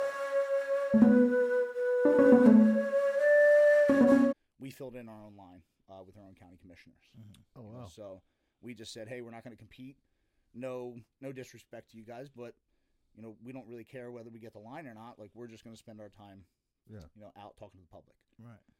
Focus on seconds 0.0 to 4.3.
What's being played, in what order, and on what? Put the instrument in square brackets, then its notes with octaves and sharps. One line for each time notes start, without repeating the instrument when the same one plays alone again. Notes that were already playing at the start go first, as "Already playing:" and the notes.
Already playing: [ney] C#5
[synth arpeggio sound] A3
[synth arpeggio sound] B3 [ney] B4
[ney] B4
[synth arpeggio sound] D4
C#4
B3
[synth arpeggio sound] A3 [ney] C#5
[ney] D5
[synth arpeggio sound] C#4 [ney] C#5
[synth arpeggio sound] B3
[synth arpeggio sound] C#4 [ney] C#5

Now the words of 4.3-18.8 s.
We filled in our own line uh, with our own county commissioners. Oh You know, wow. So we just said, hey, we're not going to compete. No, no disrespect to you guys, but you know, we don't really care whether we get the line or not. Like, we're just going to spend our time, Yeah. you know, out talking to the public, Right.